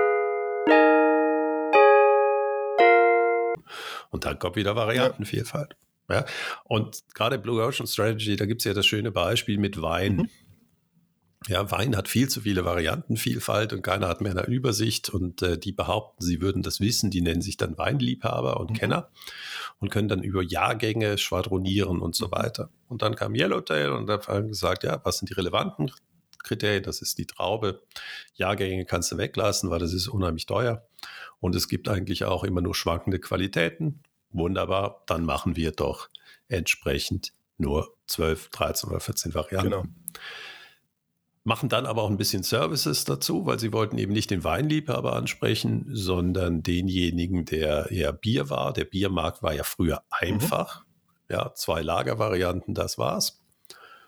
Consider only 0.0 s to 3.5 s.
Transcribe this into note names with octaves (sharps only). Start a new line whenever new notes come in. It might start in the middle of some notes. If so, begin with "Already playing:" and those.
Already playing: G#4 B4 F5
D#4 A#4 D#5 G#5
G#4 C#5 G#5
F4 A#4 F5